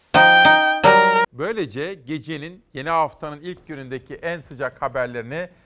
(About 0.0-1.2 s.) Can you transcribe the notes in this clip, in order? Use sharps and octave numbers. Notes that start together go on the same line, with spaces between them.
F3 D#4 G5
D#4
F#3 G3 A#4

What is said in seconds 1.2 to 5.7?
Böylece gecenin yeni haftanın ilk günündeki en sıcak haberlerini